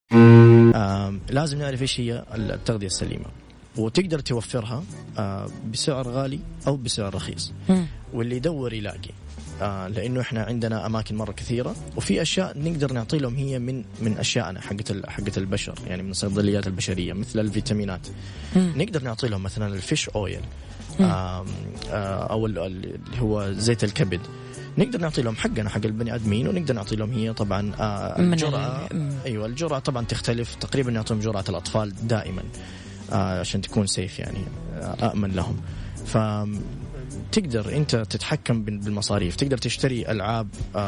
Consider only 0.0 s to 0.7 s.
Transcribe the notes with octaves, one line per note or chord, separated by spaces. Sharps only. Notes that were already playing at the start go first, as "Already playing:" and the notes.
A#2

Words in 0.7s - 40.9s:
لازم نعرف إيش هي التغذية السليمة. وتقدر توفرها بسعر غالي أو بسعر رخيص. واللي يدور يلاقي. آه لأنه إحنا عندنا أماكن مرة كثيرة وفي أشياء نقدر نعطي لهم هي من من اشيائنا حقت حقت البشر يعني من الصيدليات البشرية مثل الفيتامينات. مم. نقدر نعطي لهم مثلا الفيش أويل آه أو ال- ال- اللي هو زيت الكبد. نقدر نعطي لهم حقنا حق البني آدمين ونقدر نعطي لهم هي طبعا آه الجرعة. أيوه الجرعة طبعا تختلف تقريبا نعطيهم جرعة الأطفال دائما آه عشان تكون سيف يعني آمن لهم. ف تقدر انت تتحكم بال- بالمصاريف تقدر تشتري ألعاب